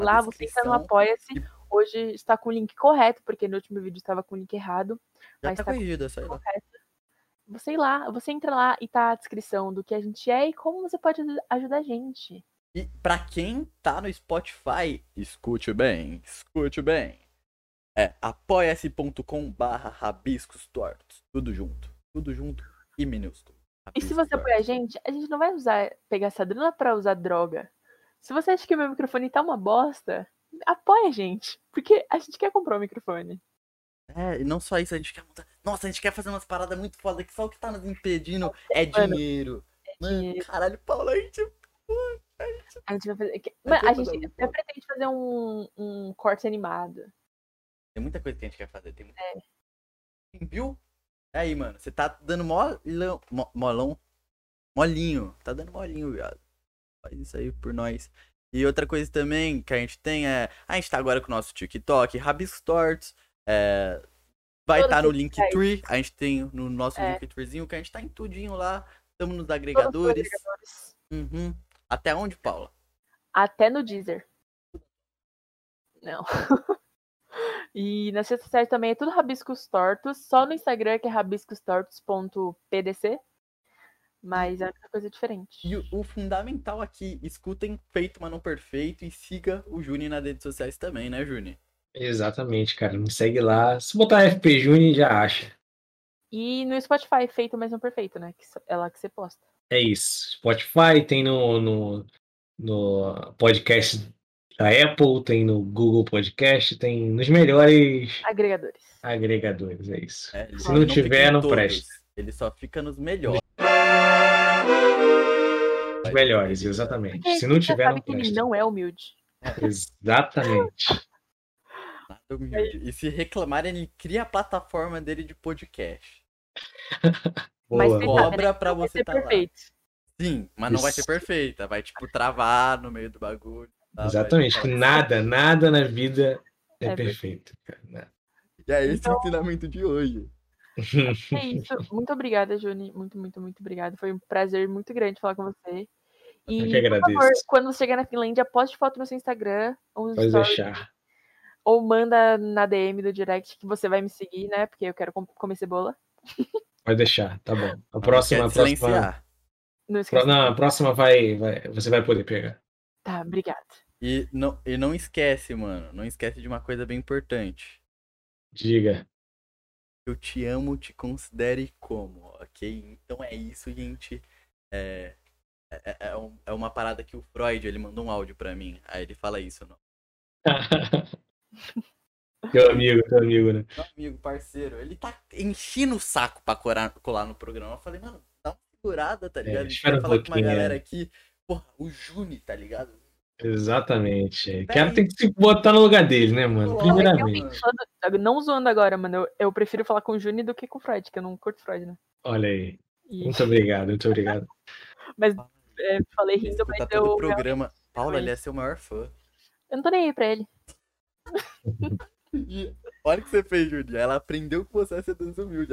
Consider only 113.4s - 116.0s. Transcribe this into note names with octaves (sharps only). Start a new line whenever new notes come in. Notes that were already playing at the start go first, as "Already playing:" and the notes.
F#3 D5 F5 A5
C4 E4 G4 B4 C5
D#4 A#4 C5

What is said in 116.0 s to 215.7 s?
Nos melhores, exatamente. Porque Se não tiver, não presta. Ele não é humilde. Exatamente. Nada humilde. E se reclamar, ele cria a plataforma dele de podcast. Mas cobra pra você estar tá lá. Sim, mas não vai ser perfeita. Vai, tipo, travar no meio do bagulho. Tá? Exatamente. Nada, nada na vida é, é perfeito. Cara. E é esse então... o ensinamento de hoje. É isso. Muito obrigada, Juni. Muito, muito, muito obrigada. Foi um prazer muito grande falar com você. E, Eu que agradeço. por favor, quando você chegar na Finlândia, poste foto no seu Instagram. Ou Pode story, deixar. Ou manda na DM do direct que você vai me seguir, né? Porque eu quero comer cebola. Pode deixar, tá bom. A próxima. A próxima... Não, esquece. não, a próxima vai, vai, você vai poder pegar. Tá, obrigado. E não, e não esquece, mano. Não esquece de uma coisa bem importante. Diga. Eu te amo, te considere como, ok? Então é isso, gente. É, é, é, é, é uma parada que o Freud, ele mandou um áudio pra mim. Aí ele fala isso, não. Teu amigo, teu amigo, né? Meu amigo, parceiro. Ele tá enchendo o saco pra colar, colar no programa. Eu falei, mano, dá uma segurada, tá é, ligado? É, espera um falar com uma galera aqui. Porra, o Juni, tá ligado? Exatamente. O cara tem que se botar no lugar dele, né, mano? Primeiramente. Não zoando agora, mano. Eu, eu prefiro falar com o Juni do que com o Freud, que eu não curto Freud, né? Olha aí. E... Muito obrigado, muito obrigado. mas é, falei rindo, mas eu. Todo o programa. Paulo, ele é seu maior fã. Eu não tô nem aí pra ele. E olha o que você fez, Júlia. Ela aprendeu com você a ser desumilde.